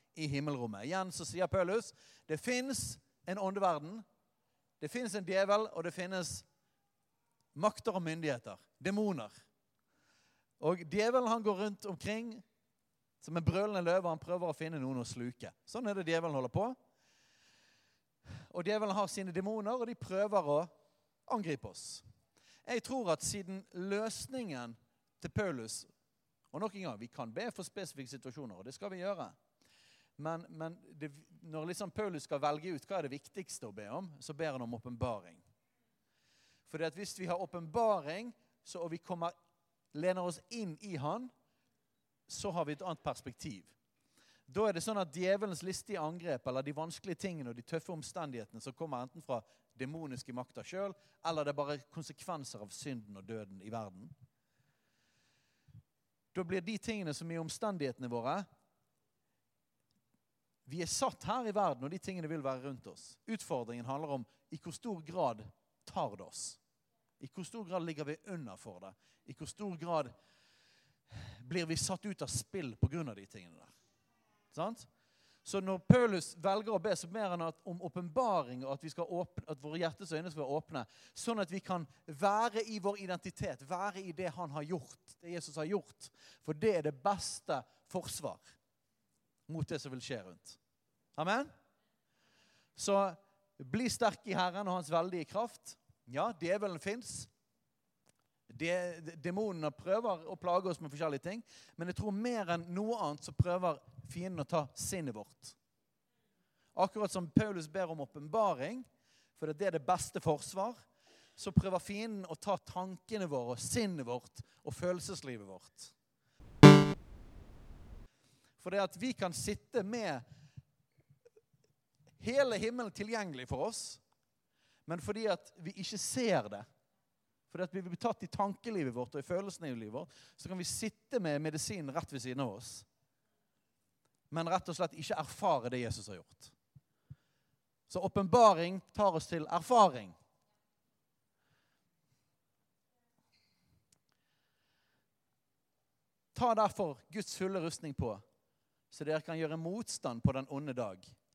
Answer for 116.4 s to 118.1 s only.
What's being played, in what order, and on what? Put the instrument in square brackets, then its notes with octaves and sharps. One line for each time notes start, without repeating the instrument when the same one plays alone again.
[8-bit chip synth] D3 G3